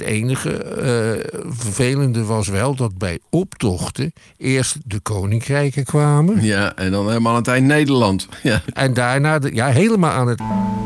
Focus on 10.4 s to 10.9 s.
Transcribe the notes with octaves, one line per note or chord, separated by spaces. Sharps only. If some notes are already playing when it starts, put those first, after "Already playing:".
Already playing: A2
G3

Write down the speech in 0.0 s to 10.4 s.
enige eh, vervelende was wel dat bij optochten eerst de koninkrijken kwamen. Ja, en dan helemaal aan het eind Nederland. Ja. En daarna, de- ja, helemaal aan het